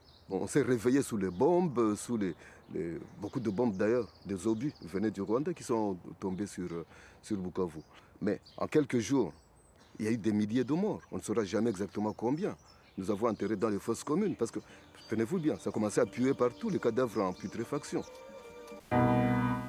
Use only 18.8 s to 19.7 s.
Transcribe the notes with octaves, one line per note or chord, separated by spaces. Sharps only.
C2 B2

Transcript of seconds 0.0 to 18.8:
On s'est réveillé sous les bombes, sous les, beaucoup de bombes d'ailleurs, des obus venaient du Rwanda qui sont tombés sur, sur Bukavu. Mais en quelques jours, il y a eu des milliers de morts. On ne saura jamais exactement combien. Nous avons enterré dans les fosses communes parce que, tenez-vous bien, ça commençait à puer partout, les cadavres en putréfaction.